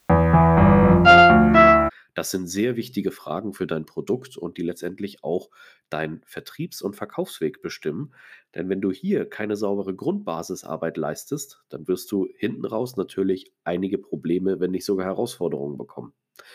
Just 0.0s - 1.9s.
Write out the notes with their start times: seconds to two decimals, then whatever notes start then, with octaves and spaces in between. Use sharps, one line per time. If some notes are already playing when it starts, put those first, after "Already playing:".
0.10 E2
0.33 E3
0.57 G1
0.82 F2
1.05 F3 F5
1.29 D2
1.54 E4 E5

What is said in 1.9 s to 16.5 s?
Das sind sehr wichtige Fragen für dein Produkt und die letztendlich auch deinen Vertriebs- und Verkaufsweg bestimmen. Denn wenn du hier keine saubere Grundbasisarbeit leistest, dann wirst du hinten raus natürlich einige Probleme, wenn nicht sogar Herausforderungen bekommen.